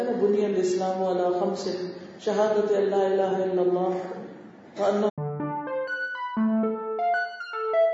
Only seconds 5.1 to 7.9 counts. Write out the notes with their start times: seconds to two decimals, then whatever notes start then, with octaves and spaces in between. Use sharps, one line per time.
5.18 D3
5.40 D4
5.67 C5
5.87 F#6
6.15 B5
6.37 A3
6.63 A4
6.99 F5
7.14 F#6
7.40 F6
7.53 A4
7.73 E5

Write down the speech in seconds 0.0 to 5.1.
ہیں نا، بنی الاسلام والا خم سے شہادت اللہ الہ الا اللہ و